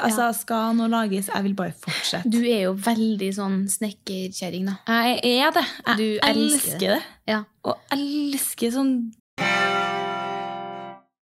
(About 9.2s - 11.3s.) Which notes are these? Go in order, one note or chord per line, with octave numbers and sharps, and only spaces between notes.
C3 F3 G3